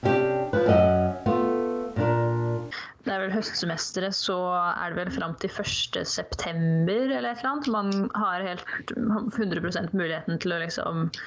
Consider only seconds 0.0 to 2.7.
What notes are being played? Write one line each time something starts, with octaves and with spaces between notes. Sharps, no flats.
C3 C#4 D4 E4 G4
F3 B4
F#2 C#4 F#4 D#5 E5 F#5
A3 B3 F4
A#2 D4 A#4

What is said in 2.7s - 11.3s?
det er vel høstsemesteret, så er det vel fram til 1.9. eller et eller annet. Man har helt 100% muligheten til å liksom